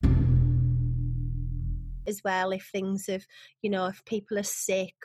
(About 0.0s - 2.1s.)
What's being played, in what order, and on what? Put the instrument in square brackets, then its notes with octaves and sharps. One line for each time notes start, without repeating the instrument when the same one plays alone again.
[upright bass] E1 D4